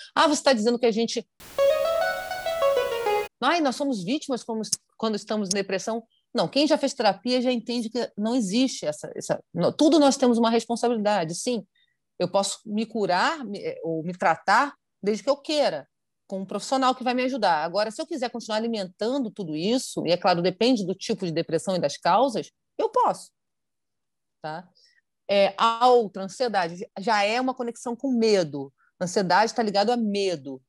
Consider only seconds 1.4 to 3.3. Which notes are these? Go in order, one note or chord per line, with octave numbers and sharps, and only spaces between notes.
C#5
D#5
E5
F#5
F#5
E5
C#5
B4
A#4
G#4